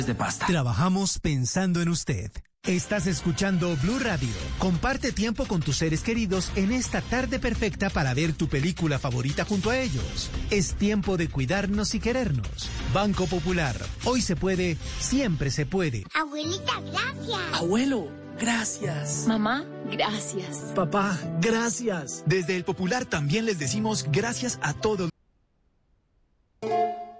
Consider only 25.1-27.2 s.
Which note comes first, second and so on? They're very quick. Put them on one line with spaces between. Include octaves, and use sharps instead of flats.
A3 G#4 F4